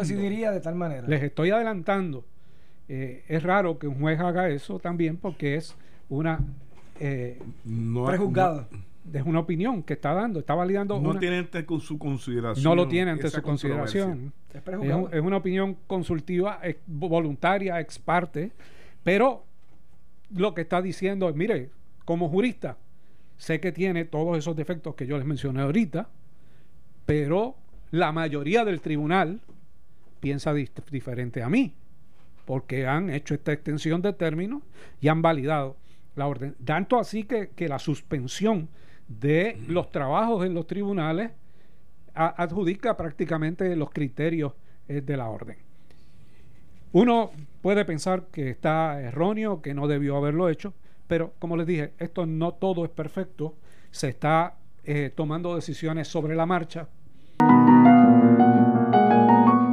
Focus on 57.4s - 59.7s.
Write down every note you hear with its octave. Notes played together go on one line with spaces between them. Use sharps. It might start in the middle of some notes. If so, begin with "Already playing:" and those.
Already playing: D#3 B3 A#5
B2 B5
B2 A#5
B3 F5
A#2
A#2
B2 F#5
B2
A#3
G#3 F#5
A#2 G#5
B3 A#5
B3 C#6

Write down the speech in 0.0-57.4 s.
decidiría de tal manera. Les estoy adelantando. Eh, es raro que un juez haga eso también porque es una eh, No, Prejuzgado. es una opinión que está dando, está validando No, una- tiene ante con su consideración. no lo tiene ante su consideración. Es Es, prejuzgado. un- es una opinión consultiva, ex- voluntaria, ex parte, pero lo que está diciendo es, mire, como jurista, sé que tiene todos esos defectos que yo les mencioné ahorita, pero la mayoría del tribunal piensa diferente a mí, porque han hecho esta extensión de términos y han validado la orden. Tanto así que, que la suspensión de los trabajos en los tribunales adjudica prácticamente los criterios eh, de la orden. Uno puede pensar que está erróneo, que no debió haberlo hecho, pero como les dije, esto no todo es perfecto, se está eh, tomando decisiones sobre la marcha.